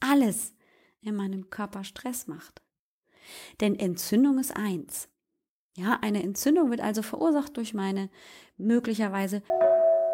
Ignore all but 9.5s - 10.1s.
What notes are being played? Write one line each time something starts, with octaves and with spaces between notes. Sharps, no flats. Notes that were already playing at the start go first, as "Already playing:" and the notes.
Already playing: F#4 E5 F#5
C#5 E5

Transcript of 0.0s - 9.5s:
alles in meinem Körper Stress macht. Denn Entzündung ist eins. Ja, eine Entzündung wird also verursacht durch meine möglicherweise